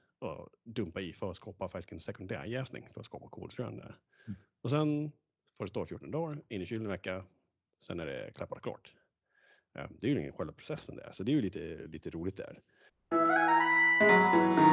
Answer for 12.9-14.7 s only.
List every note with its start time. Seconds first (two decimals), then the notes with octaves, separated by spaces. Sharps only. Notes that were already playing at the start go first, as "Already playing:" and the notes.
13.12 E3 E5
13.24 E5
13.30 F#5
13.37 G#5
13.48 A#5
13.60 B5
14.00 G#3
14.09 F#3
14.33 E3
14.57 D#3 A#5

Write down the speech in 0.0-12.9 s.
och dumpar i för att skapa faktiskt en sekundär jäsning för att skapa kolsyran där. Mm. Och sen får det stå 14 dagar, in i kylen en vecka, sen är det klappat klart. Det är ju ingen själva processen där, så det är ju lite, lite roligt där.